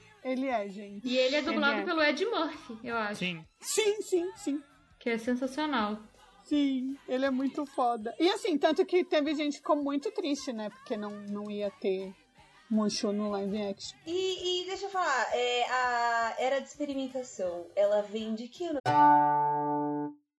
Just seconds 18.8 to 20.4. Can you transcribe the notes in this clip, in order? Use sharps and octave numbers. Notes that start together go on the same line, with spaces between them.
D3 D4 D5 F#5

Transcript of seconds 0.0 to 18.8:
Ele é, gente. E ele é dublado Ele é. pelo Ed Murphy, eu acho. Sim. Sim, sim, sim. Que é sensacional. Sim, ele é muito foda. E assim, tanto que teve gente que ficou muito triste, né? Porque não, não ia ter Mushu no live action. E, e deixa eu falar, é, a era de experimentação, ela vem de que ano